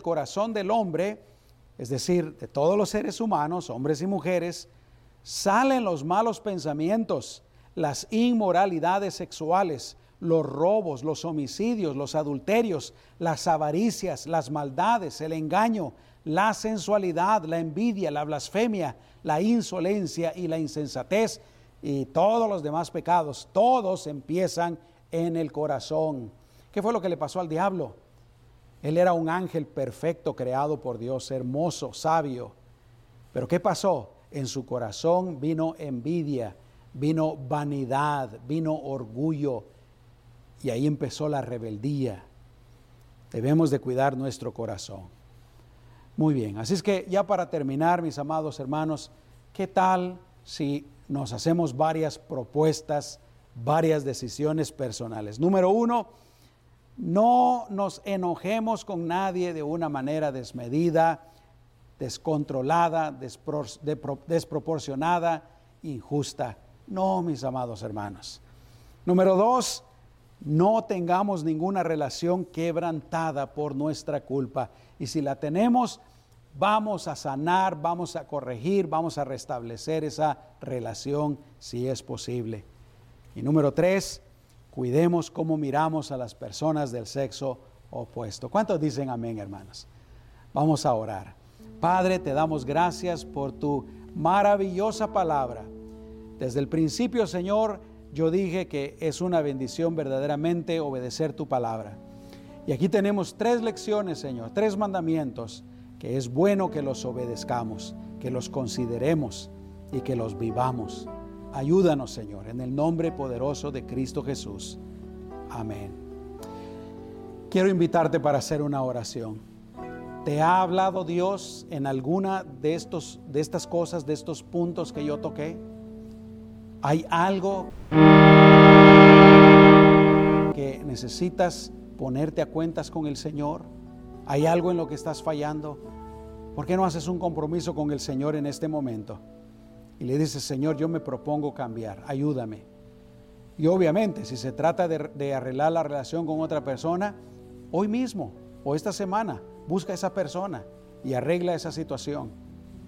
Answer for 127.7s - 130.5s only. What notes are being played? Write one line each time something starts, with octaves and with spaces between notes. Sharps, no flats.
D#3 G3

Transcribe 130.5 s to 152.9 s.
que necesitas ponerte a cuentas con el Señor? ¿Hay algo en lo que estás fallando? ¿Por qué no haces un compromiso con el Señor en este momento? Y le dices, Señor, yo me propongo cambiar, ayúdame. Y obviamente, si se trata de, arreglar la relación con otra persona, hoy mismo o esta semana, busca a esa persona y arregla esa situación.